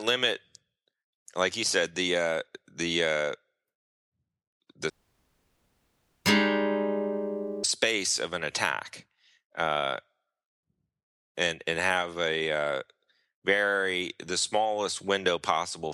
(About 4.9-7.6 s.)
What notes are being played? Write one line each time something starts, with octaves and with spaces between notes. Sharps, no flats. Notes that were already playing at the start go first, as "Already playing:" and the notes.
G3 G#3 D#4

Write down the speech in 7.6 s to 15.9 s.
space of an attack, uh, and and have a uh, very the smallest window possible